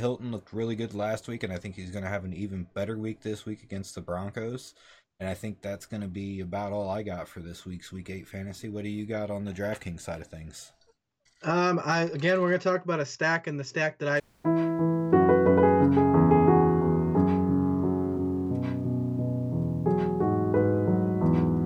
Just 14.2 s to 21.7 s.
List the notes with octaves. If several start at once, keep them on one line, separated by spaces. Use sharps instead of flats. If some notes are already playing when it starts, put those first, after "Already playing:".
E3 E4
E3
F#2 F#4
B4
F#2 B4
B4
G#4
C#3
G#4
E2 G#4
G#4
E2 F#4
E2
F#2 G#4
C#3
F#3
F#2
B2
B2
B2
E2
F#3 G#4
G#2 F#4
G#2 B4
F#3
E2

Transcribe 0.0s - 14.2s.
Hilton looked really good last week, and I think he's going to have an even better week this week against the Broncos. And I think that's going to be about all I got for this week's Week 8 fantasy. What do you got on the DraftKings side of things? Um, I again, we're going to talk about a stack, and the stack that I